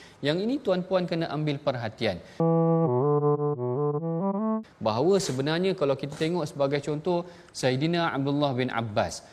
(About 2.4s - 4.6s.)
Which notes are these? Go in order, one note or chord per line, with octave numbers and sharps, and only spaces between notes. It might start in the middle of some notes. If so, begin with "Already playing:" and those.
Already playing: E3
B2
D3
D3
D3
B2
D3
D3
E3
G3
G3
A3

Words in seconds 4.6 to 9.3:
bahawa sebenarnya kalau kita tengok sebagai contoh Saidina Abdullah bin Abbas.